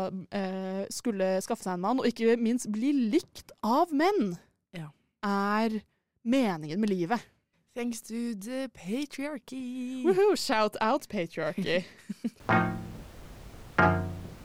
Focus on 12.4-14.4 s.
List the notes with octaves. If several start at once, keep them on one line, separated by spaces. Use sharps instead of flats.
A2 F3 A#3 D#4
F#2 D3 F3 A#3